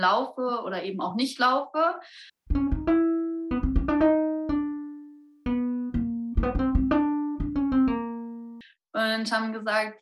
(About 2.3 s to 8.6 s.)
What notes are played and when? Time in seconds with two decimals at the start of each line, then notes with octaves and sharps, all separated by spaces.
2.50 D4
2.55 C#4
2.72 D#4
2.87 E4
3.51 B3
3.63 C4
3.76 C#4
3.88 D4
4.00 D#4
4.49 D4
5.46 B3
5.94 A#3
6.37 A#3
6.43 B3
6.55 C#4
6.59 C4
6.75 C4
6.91 D4
7.40 D4
7.56 C#4
7.72 C4
7.87 A#3